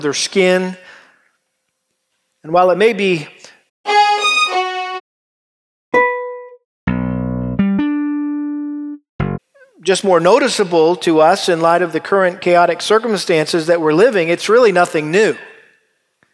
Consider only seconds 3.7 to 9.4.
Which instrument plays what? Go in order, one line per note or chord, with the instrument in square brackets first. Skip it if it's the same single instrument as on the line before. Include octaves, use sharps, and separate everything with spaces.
[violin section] G#4
D#6
F#4
[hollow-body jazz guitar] B4
[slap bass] B1
G3
D4
F#1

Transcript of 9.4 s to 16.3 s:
just more noticeable to us in light of the current chaotic circumstances that we're living, it's really nothing new.